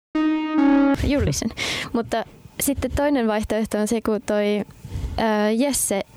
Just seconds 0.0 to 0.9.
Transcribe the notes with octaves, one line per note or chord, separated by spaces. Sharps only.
D#4
C#4